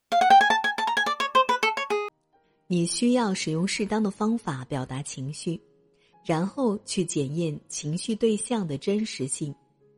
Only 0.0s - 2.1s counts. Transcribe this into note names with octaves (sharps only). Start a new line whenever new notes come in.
F5
F#5
G5
G#5
A5
G#5
A5
A#5
G#5
D5
C#5
C5
B4
A4
C#5
G#4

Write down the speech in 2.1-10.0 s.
你需要使用适当的方法表达情绪，然后去检验情绪对象的真实性。